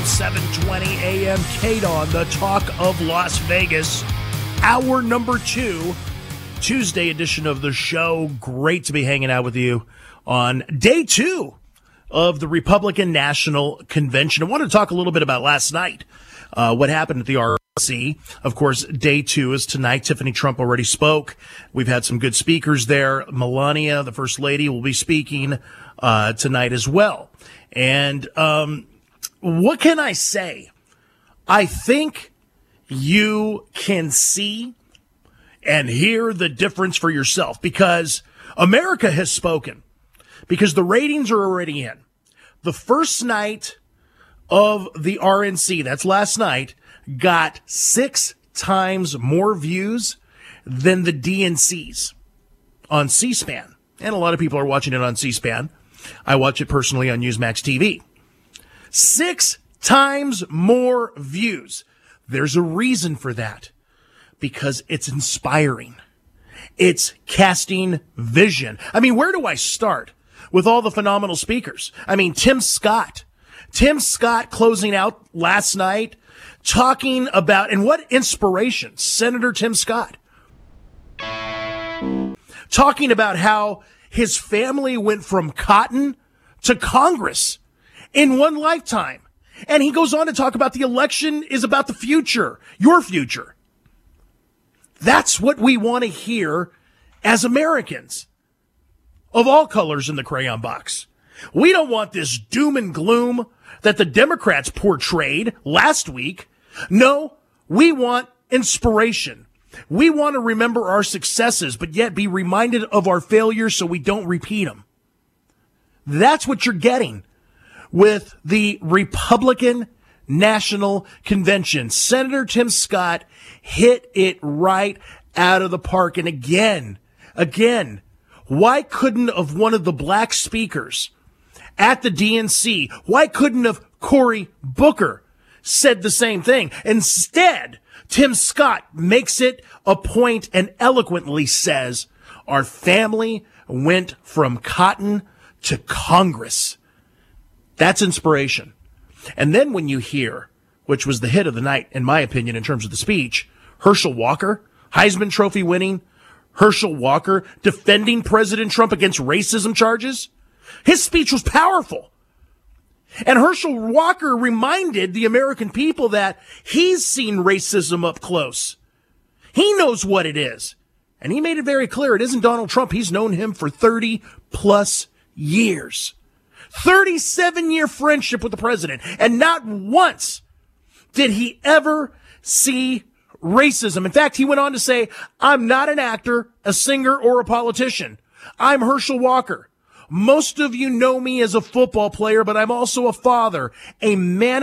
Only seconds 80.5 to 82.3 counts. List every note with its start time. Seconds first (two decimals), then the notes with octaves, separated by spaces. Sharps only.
81.20 E4 C#5
82.01 C2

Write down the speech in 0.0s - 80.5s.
720 AM KDON, the talk of Las Vegas. Hour number two, Tuesday edition of the show. Great to be hanging out with you on day two of the Republican National Convention. I want to talk a little bit about last night, uh, what happened at the RNC. Of course, day two is tonight. Tiffany Trump already spoke. We've had some good speakers there. Melania, the first lady, will be speaking uh, tonight as well. And um, what can I say? I think you can see and hear the difference for yourself because America has spoken because the ratings are already in. The first night of the RNC, that's last night, got six times more views than the DNCs on C-SPAN. And a lot of people are watching it on C-SPAN. I watch it personally on Newsmax TV. Six times more views. There's a reason for that because it's inspiring. It's casting vision. I mean, where do I start with all the phenomenal speakers? I mean, Tim Scott, Tim Scott closing out last night talking about, and what inspiration, Senator Tim Scott